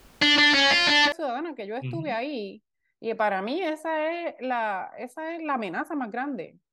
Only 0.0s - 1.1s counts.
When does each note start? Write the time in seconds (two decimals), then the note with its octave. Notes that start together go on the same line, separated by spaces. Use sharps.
0.22 D4
0.38 D4
0.54 C#4
0.71 F4
0.87 D4